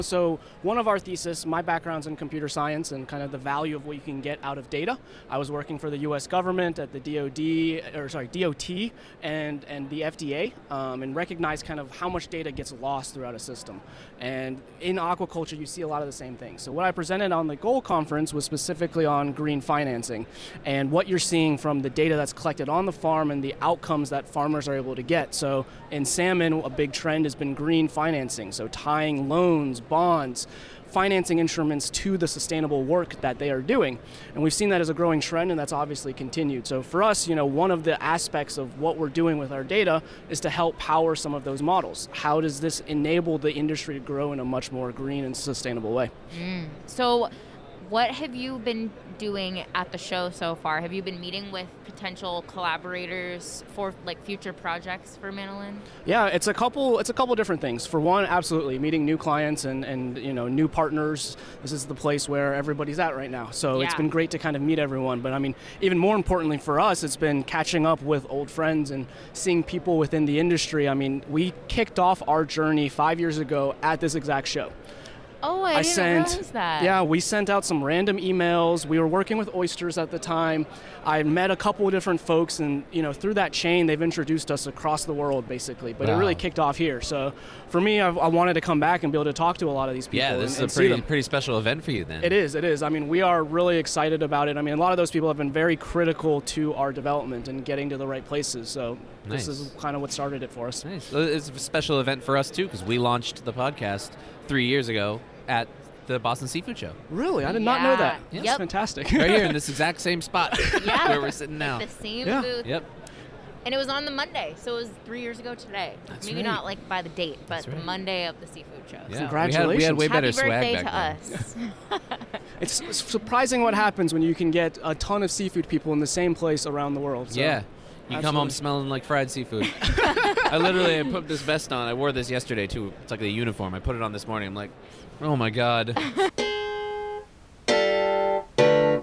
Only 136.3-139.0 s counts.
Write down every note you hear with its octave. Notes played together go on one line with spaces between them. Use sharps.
G#4 C5
G3 F4 A4
D3 F3 A3 A#4 B4